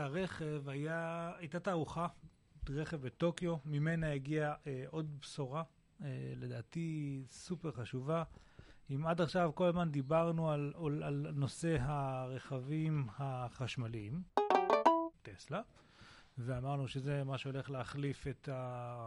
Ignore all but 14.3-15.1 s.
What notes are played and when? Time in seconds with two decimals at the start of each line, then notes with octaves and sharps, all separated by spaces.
14.37 G#4
14.50 F#3 G4
14.70 A3 D5
14.86 E4 B5